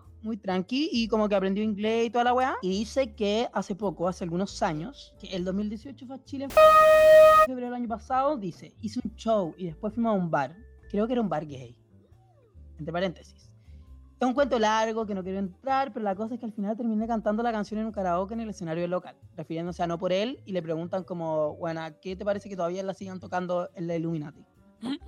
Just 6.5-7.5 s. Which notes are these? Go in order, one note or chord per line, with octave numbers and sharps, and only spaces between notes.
D#5